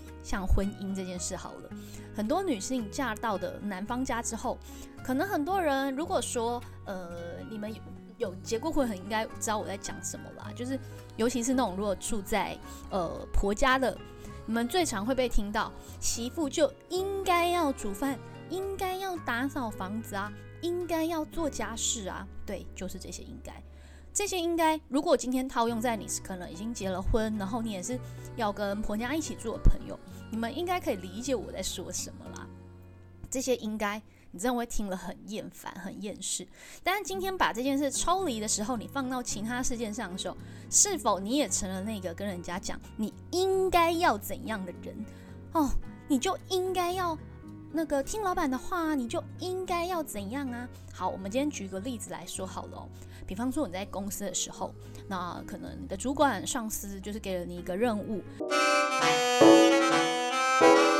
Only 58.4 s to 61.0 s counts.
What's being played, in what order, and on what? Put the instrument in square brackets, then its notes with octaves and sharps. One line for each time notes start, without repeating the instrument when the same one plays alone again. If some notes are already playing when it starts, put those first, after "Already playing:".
Already playing: [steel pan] D#4 F#4 A#4 D5
[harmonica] C4 D4
C4
D3 E3 B3
[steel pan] E4 A4 C#5
[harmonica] C#4
C4
D3 E3 B3
C4
[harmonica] C#4 [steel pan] E4 G#4 B4 E5 G5
[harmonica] C4 D4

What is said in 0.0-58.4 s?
像婚姻这件事好了，很多女性嫁到的男方家之后，可能很多人如果说呃你们。有结过婚很应该知道我在讲什么啦，就是尤其是那种如果住在呃婆家的，你们最常会被听到媳妇就应该要煮饭，应该要打扫房子啊，应该要做家事啊，对，就是这些应该，这些应该如果今天套用在你可能已经结了婚，然后你也是要跟婆家一起住的朋友，你们应该可以理解我在说什么啦，这些应该。你真的会听了很厌烦、很厌世。但是今天把这件事抽离的时候，你放到其他事件上的时候，是否你也成了那个跟人家讲你应该要怎样的人？哦，你就应该要那个听老板的话，你就应该要怎样啊？好，我们今天举个例子来说好了。比方说你在公司的时候，那可能你的主管、上司就是给了你一个任务，